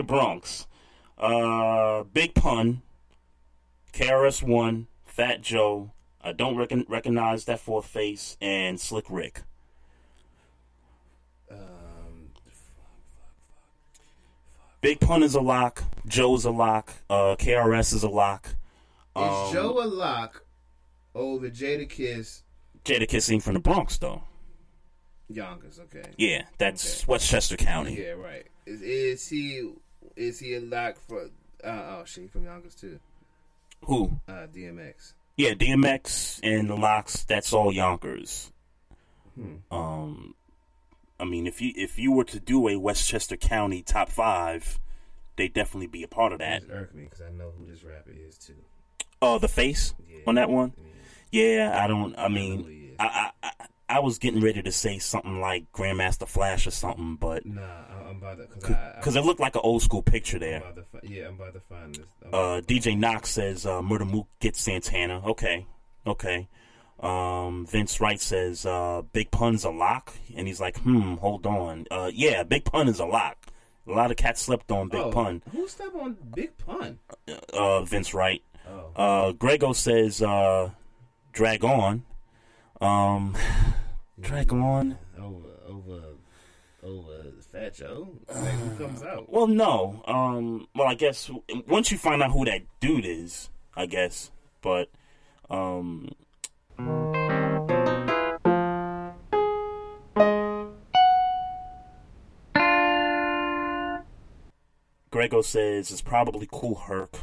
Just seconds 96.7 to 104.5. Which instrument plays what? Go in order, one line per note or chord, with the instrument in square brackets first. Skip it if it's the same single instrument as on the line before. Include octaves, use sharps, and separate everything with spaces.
[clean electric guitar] B2 [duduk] D#3
[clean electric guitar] C5
G3 C4 C#4
[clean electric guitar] B2 C4 [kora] F3 C#5
[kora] D#4
[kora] E4 G#4 [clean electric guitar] F4 [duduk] B4
[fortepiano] F3
G#4
G#3 D#5
[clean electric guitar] F#5
[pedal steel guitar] D4 F4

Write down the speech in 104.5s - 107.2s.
Grego says it's probably Kool Herc.